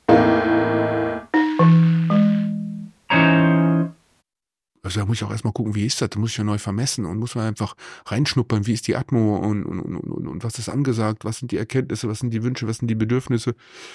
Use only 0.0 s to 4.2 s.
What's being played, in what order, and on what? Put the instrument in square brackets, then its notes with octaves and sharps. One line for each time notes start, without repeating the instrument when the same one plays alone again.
[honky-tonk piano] E2 A2 A#3 C4 D#4
[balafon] D#4
E3
G#3
[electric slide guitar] E3 C#4 D#4 C5 C#5 A#5